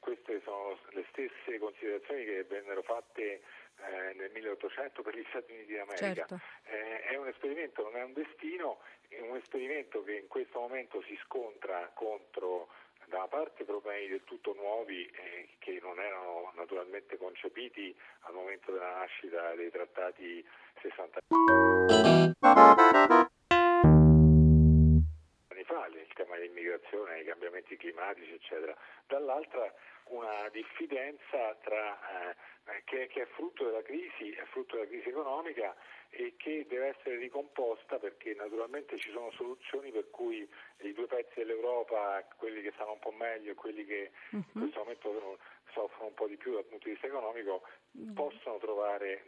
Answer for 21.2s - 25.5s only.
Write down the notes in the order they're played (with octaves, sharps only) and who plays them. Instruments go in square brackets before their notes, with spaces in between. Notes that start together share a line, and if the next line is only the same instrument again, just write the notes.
[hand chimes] E4 B5 C#6
[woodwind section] F#2 [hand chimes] G6
[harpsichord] A2 E5 B5
B2 E3 G3
[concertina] A#3 C4 D4 C5 C#6
G#3 A#3 C#4 F4 A4 C6
E4 F4 A4 C5 F#5 B5
D4 G4 C5 E5 A#5
B3 E4 F4 A#4
[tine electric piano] F4
D#2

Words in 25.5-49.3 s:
anni fa, il tema dell'immigrazione, i cambiamenti climatici, eccetera. Dall'altra una diffidenza tra, eh, che, che, è frutto della crisi, è frutto della crisi economica e che deve essere ricomposta perché naturalmente ci sono soluzioni per cui i due pezzi dell'Europa, quelli che stanno un po' meglio e quelli che uh-huh. in mhm. questo momento soffrono un po' di più dal punto di vista economico, mm. possono trovare